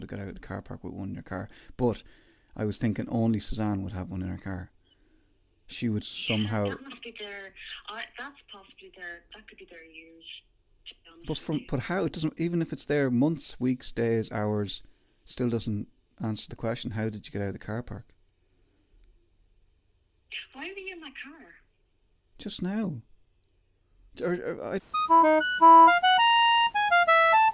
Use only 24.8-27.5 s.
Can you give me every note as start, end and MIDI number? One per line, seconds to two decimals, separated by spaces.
24.94 25.05 87
25.09 25.22 64
25.23 25.39 63
25.40 25.58 90
25.61 25.87 64
25.87 25.97 77
26.03 26.17 78
26.19 26.66 82
26.75 26.88 80
26.91 27.03 77
27.08 27.33 76
27.33 27.48 81